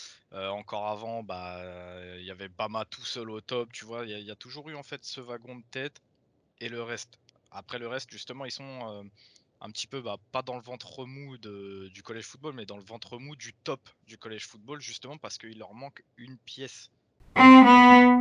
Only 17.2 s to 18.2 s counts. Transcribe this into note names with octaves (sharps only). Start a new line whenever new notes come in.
C4
B3